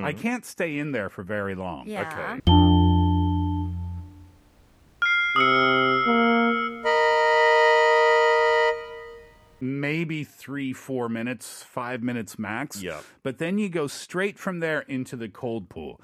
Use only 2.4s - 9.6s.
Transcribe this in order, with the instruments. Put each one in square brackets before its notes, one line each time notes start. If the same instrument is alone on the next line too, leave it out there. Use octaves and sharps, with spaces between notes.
[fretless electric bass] F2 [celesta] D4 A5 G7
[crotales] F6 C7
[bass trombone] C3 [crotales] D#6 E6 C#7
[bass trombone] A#3
[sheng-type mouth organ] A#4 D#5 B5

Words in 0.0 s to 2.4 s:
I can't stay in there for very long. Yeah. Okay.